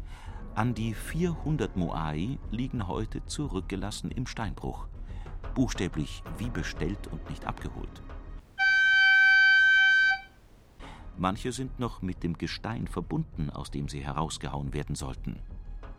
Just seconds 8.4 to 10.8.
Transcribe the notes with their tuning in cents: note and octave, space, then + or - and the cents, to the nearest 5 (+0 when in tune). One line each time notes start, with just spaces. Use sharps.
G5 -25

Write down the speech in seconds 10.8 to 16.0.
Manche sind noch mit dem Gestein verbunden, aus dem sie herausgehauen werden sollten.